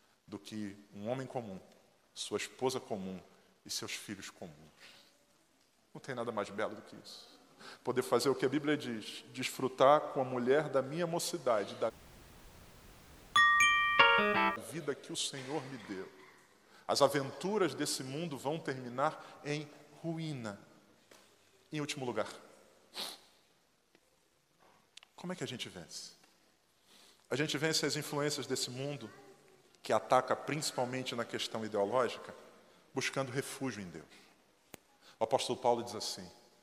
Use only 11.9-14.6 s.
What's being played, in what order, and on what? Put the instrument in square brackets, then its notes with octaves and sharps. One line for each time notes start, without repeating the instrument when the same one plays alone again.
[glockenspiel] D6 A#6
D7 G7
[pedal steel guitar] A#4 C#5
G#3
G3 E4 A4